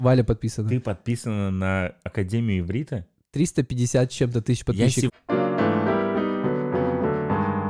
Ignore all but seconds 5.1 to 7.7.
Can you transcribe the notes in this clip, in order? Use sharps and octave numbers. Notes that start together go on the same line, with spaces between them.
C#3 F#3 A#3 D4 F4
G#2 E3 A3 D4 F4
G3 B3 E4 G4 A#4
G3 B3 D#4 G4
D3 F#3 B3
F2 C#3 F#3 B3
D3 F#3 A3
G2 D#3 G#3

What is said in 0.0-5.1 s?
Валя подписана. Ты подписана на Академию Иврита? 350 с чем-то тысяч Я подписчиков.